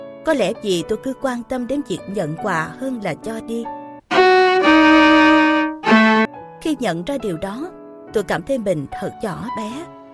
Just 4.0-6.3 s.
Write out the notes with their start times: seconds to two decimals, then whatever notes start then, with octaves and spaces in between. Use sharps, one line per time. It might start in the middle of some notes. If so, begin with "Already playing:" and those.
4.11 F#4
4.61 D#4 D5
5.84 A3 A4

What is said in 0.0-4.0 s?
Có lẽ vì tôi cứ quan tâm đến việc nhận quà hơn là cho đi.